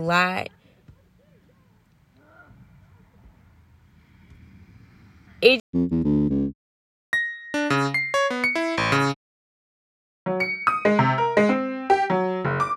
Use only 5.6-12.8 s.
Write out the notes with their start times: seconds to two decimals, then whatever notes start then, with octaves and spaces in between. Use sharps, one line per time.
5.74 F2
5.90 E2
6.04 D2
6.30 C#2
7.13 A#6
7.54 D4
7.70 C#3
7.94 C7
8.14 C#5
8.30 B3
8.44 C#7
8.55 E4
8.78 A1
8.92 C#3
10.26 F#3
10.40 C#7
10.67 D#6
10.85 G#3
10.99 C3
11.18 A#4
11.37 G#3
11.49 C4
11.90 G4
12.10 F#3
12.45 F#1
12.60 D6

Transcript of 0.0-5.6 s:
lot it